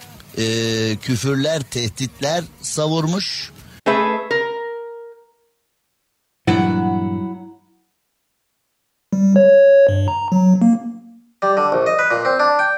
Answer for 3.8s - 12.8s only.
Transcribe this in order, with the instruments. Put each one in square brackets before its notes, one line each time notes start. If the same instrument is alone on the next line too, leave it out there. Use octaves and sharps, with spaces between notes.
[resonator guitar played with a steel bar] A3 G#4 A4 B4 E5
A#4
[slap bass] G2 A#2 E3 [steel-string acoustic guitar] F#3 E4 F#5
[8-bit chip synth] G3
C#5
G2
A#5
F#3
A#3
[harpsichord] G3
D3
A#1
D#5
B4
A#2
C4
D4
G5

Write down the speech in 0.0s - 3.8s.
e, küfürler, tehditler savurmuş